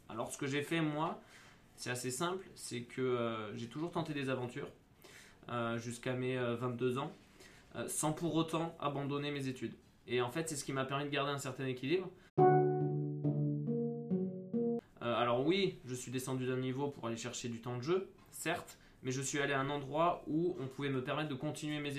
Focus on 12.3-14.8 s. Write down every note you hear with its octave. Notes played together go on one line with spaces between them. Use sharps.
D3 F#4
D3
D3
A#3
F#3
A#3